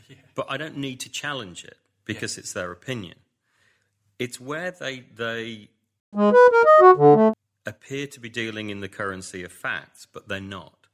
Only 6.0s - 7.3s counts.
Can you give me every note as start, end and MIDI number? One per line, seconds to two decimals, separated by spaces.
6.15 6.30 56
6.33 6.47 71
6.52 6.62 70
6.65 6.80 75
6.80 6.91 66
6.97 7.14 50
7.14 7.28 57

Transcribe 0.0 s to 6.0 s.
But I don't need to challenge it because it's their opinion. It's where they they